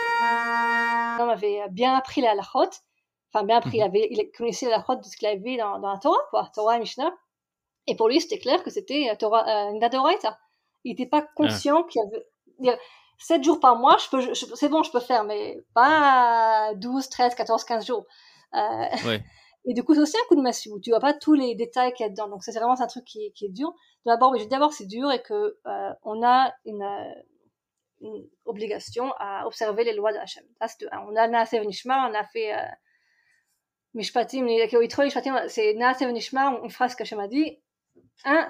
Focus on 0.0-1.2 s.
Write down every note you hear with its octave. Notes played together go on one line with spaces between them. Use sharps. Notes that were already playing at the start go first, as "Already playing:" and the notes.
Already playing: A#4 A#5
A#3
A#3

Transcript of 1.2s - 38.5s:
homme avait bien appris la halachot, enfin bien appris, il, mhm. avait, il connaissait la halachot de ce qu'il avait vu dans, dans la Torah, quoi, Torah et Mishnah. Et pour lui, c'était clair que c'était Torah, euh, une Il n'était pas conscient qu'il y avait, 7 jours par mois, je peux, c'est bon, je peux faire, mais pas 12, 13, 14, 15 jours. Euh, ouais. Et du coup, c'est aussi un coup de massue. Tu vois pas tous les détails qu'il y a dedans. Donc, c'est vraiment un truc qui, qui est dur. D'abord, d'abord, c'est dur et que euh, on a une, euh, une, obligation à observer les lois de Hachem. On a Naaseh Nishma, on a fait euh, Mishpatim, c'est Naaseh Nishma, on fera ce qu'Hachem a dit. Un,